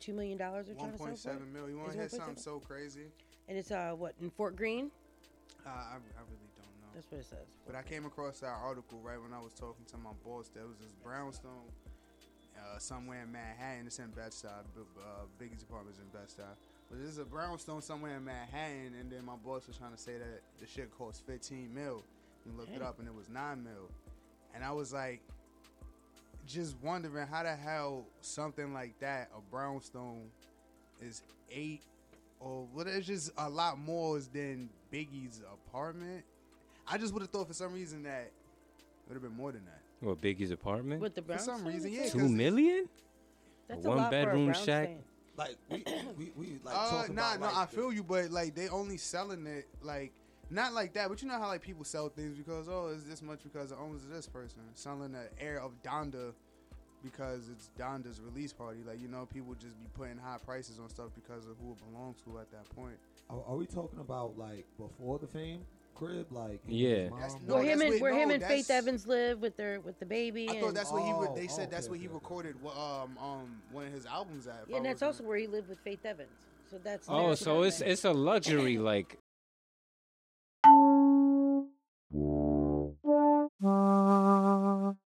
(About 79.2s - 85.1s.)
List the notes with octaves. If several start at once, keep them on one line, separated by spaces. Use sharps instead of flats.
C#4 A5
D2
D4
G3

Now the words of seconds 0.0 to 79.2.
two million dollars. They're trying One to point sell for it. seven mil. You want to hear something 1.7? so crazy? And it's uh what in Fort Greene? Uh, I, I really don't know. That's what it says. But I came across that article right when I was talking to my boss. There was this brownstone uh, somewhere in Manhattan. It's in Bed-Stuy. Uh, Biggie's apartment's in Bed-Stuy. But this is a brownstone somewhere in Manhattan. And then my boss was trying to say that the shit costs 15 mil. We looked it up and it was 9 mil. And I was like, just wondering how the hell something like that, a brownstone, is eight or what is just a lot more than Biggie's apartment. I just would have thought for some reason that it would have been more than that. what Biggie's apartment? With the For some reason, yeah. says? Two 'cause- million? That's a a one lot for a bedroom brownstone. shack. Like, we, we, we like, Uh, talking nah, about, no, like, I the- feel you, but like they only selling it like not like that. But you know how like people sell things because oh, it's this much because it owns this person selling the air of Donda because it's Donda's release party. Like you know, people just be putting high prices on stuff because of who it belongs to at that point. Are, are we talking about like before the fame crib? Like Yeah. his mom? That's- where him and what- where him and Faith Evans live with their with the baby. I and, thought that's what he. Re- Oh, they said that's okay, what he okay, okay. recorded. Um, um, one of his albums at. Yeah, and that's also where he lived with Faith Evans. So that's Oh, so it's it's a luxury like